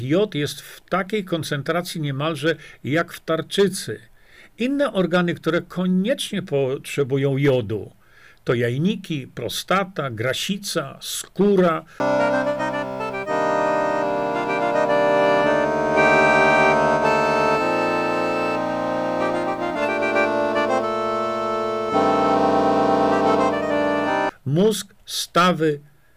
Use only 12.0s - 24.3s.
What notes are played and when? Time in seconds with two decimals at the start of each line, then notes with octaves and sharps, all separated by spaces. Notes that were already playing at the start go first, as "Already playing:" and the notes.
Already playing: C3 G3 D4
12.19 A#3 A#4
12.32 C4 C5
12.45 D4 D5
12.59 D#4 D#5
12.73 D4 D5
13.00 A4 A5
13.13 G4 G5
13.26 C3 D#3 G3 A#3 D4 D#4 D#5
14.34 F4 F5
14.48 G4 G5
14.61 F4 F5
14.74 D#4 D#5
14.88 D4 D5
15.42 D#2 D3 A3 D#4
15.96 G4 G5
17.04 A4 A5
17.59 A#2 F3 C4 D#4
19.20 G4 G5
19.33 F4 F5
19.47 G4 G5
19.60 F4 F5
19.74 A#2 A3 D4 F4 F5
19.82 A5
19.88 G4 G5
20.01 G4 G5
20.14 G4 G5
20.55 D4 D5
20.68 C4 C5
20.82 A4
21.91 G2 D#3 A3 C4
23.11 G4
23.25 A4
23.38 C4 C5
23.52 D5
23.61 D#5
23.69 D4 D5
24.05 C3 G3 C4 D#4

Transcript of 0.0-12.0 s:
jod jest w takiej koncentracji niemalże jak w tarczycy. Inne organy, które koniecznie potrzebują jodu, to jajniki, prostata, grasica, skóra,